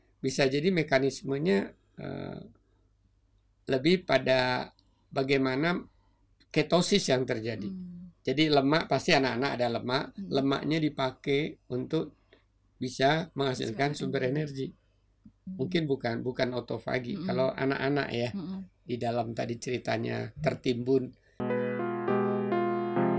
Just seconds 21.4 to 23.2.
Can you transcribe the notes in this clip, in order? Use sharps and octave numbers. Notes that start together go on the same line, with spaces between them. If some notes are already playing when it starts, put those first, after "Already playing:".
Already playing: B2 G#3
B4
F4
B2 G#3 G4
F4
C3 F3 G#3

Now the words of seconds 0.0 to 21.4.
bisa jadi mekanismenya eh, lebih pada bagaimana ketosis yang terjadi. Hmm. Jadi lemak pasti anak-anak ada lemak, Hmm. lemaknya dipakai untuk bisa menghasilkan sumber energi. Mungkin bukan bukan otofagi. Hmm. Kalau anak-anak ya Hmm. di dalam tadi ceritanya tertimbun